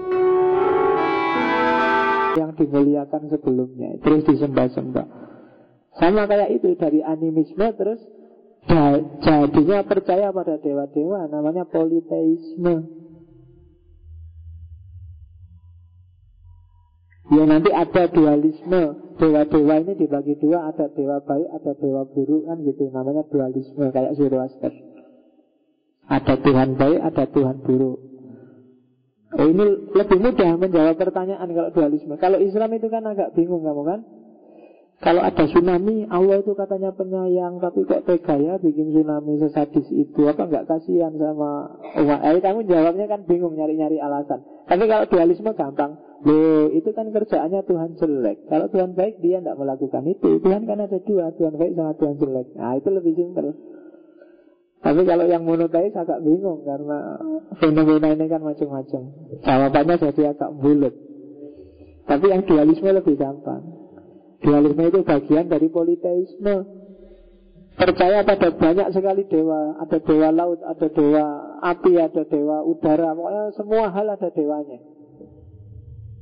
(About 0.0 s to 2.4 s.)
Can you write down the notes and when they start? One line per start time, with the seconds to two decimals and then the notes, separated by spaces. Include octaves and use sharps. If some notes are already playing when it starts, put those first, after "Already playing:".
Already playing: F#4
0.11 D3 F#4
0.53 C#4 G4
0.61 A4
0.69 G4
0.95 E4 G4
1.35 A3 B3
1.78 G4
2.19 A3